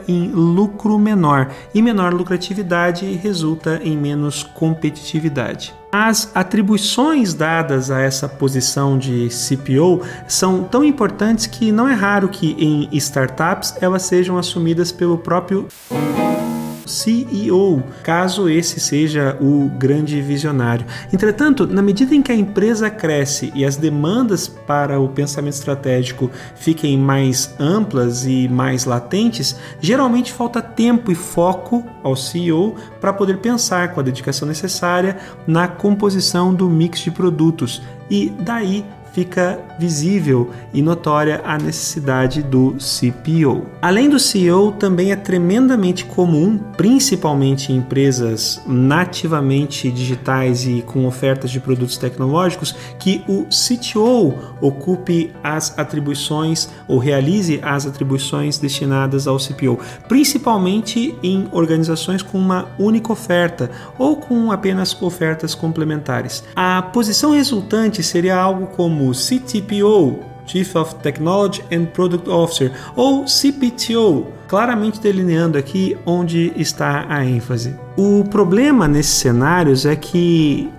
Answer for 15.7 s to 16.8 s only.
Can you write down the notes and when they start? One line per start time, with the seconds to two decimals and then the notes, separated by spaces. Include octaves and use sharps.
15.90 D3 D#3 G#3 B3
16.14 E3 F3 G#3 B3 D#4
16.38 D#2